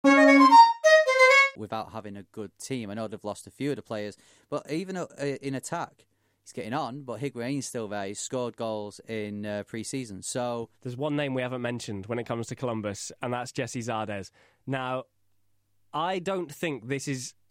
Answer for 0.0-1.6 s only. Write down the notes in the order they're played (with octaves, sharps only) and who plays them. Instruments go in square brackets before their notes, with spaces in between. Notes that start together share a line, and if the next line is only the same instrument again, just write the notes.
[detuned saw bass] C#4 [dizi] C#5
[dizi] D#5
C#5
C6
A#5
D#5
C5
C5
C#5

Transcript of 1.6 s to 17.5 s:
without having a good team. I know they've lost a few of the players, but even uh, in attack, he's getting on. But Higuain's still there. He's scored goals in uh, pre-season. So there's one name we haven't mentioned when it comes to Columbus, and that's Gyasi Zardes. Now, I don't think this is